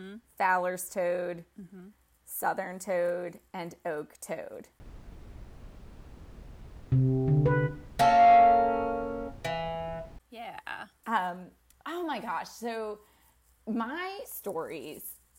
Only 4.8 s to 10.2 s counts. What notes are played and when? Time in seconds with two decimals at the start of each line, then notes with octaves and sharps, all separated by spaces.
6.92 C3
7.28 D3
7.46 B4
7.99 A#3 C#4 A4
9.45 E3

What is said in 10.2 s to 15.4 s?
yeah. Um, oh my gosh. So my stories,